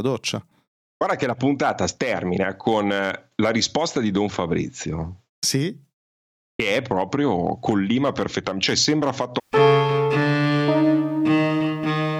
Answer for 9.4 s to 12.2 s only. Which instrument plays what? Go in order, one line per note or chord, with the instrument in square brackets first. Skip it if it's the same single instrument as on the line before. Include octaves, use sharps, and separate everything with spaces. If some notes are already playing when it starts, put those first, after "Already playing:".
[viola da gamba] C#3 [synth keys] A4
[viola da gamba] D3
[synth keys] D#4
[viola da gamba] D#3
D#3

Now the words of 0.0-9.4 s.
doccia. Guarda che la puntata termina con eh, la risposta di Don Fabrizio, Sì? che è proprio collima perfettamente, cioè sembra fatto